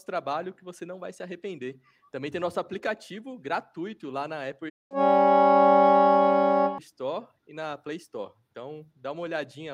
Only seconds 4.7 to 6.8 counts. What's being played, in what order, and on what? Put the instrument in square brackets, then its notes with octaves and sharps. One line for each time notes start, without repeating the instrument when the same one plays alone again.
[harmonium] G3 C#4 C#5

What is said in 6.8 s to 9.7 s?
Store e na Play Store. Então, dá uma olhadinha